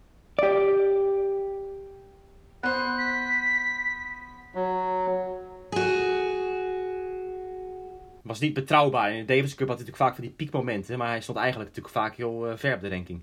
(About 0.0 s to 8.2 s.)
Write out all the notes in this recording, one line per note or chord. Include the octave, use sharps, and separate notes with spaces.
G4 D5
B3 C5 F#6
B6
F#3
F#4 G#4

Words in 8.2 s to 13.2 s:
Was niet betrouwbaar. In de Davis Cup had hij natuurlijk vaak van die piekmomenten. Maar hij stond eigenlijk natuurlijk vaak heel eh, ver op de ranking.